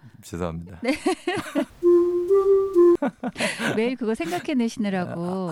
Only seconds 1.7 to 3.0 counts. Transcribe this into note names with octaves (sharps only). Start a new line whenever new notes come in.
F4
G4
F4